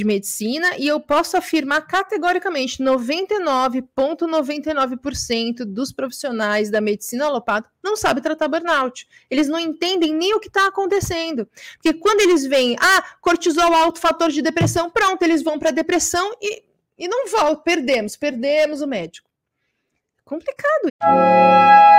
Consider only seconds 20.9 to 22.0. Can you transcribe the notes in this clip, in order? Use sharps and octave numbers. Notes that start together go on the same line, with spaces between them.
A2 F#3 C4 E5 G#5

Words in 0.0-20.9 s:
de medicina e eu posso afirmar categoricamente 99,99% ,99 dos profissionais da medicina alopata não sabem tratar burnout. Eles não entendem nem o que está acontecendo. Porque quando eles veem, ah, cortisol alto, fator de depressão, pronto, eles vão para depressão e, e não voltam, perdemos, perdemos o médico. Complicado